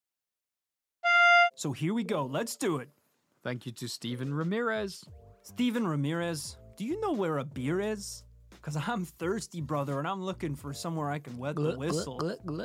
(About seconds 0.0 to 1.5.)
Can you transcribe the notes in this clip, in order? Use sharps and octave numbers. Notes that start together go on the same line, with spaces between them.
F5